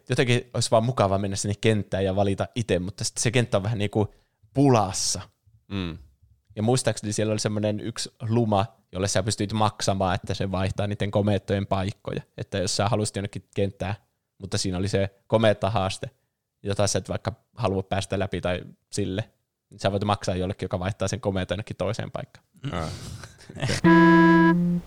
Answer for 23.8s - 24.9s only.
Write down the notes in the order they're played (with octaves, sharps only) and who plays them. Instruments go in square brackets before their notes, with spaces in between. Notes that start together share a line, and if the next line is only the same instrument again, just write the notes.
[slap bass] F3 [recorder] E4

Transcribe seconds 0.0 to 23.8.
Jotenkin olisi vaan mukava mennä sinne kenttään ja valita itse, mutta sitten se kenttä on vähän niin kuin pulassa. Mm. Ja muistaakseni siellä oli semmoinen yksi luma, jolle sä pystyit maksamaan, että se vaihtaa niiden komeettojen paikkoja. Että jos sä halusit jonnekin kenttää, mutta siinä oli se komeetta haaste, jota sä et vaikka halua päästä läpi tai sille, niin sä voit maksaa jollekin, joka vaihtaa sen komeeton jonnekin toiseen paikkaan. Ah.